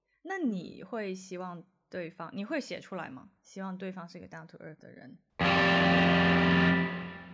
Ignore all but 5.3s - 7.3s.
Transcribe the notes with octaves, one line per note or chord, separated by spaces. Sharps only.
F2 G3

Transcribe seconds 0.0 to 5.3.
那你会希望对方，你会写出来吗？希望对方是一个 down to earth 的人。